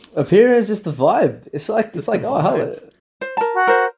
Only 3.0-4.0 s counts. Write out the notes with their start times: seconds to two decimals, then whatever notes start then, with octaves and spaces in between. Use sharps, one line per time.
3.21 C5
3.37 A#4 A5
3.54 F#4
3.67 A#4 C5